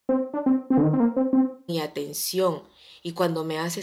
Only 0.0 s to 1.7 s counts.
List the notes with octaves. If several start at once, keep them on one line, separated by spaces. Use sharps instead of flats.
C4
D4
C4
C4
D3
D#3
C4
A#3
C4
C4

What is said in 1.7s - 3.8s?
y atención y cuando me hace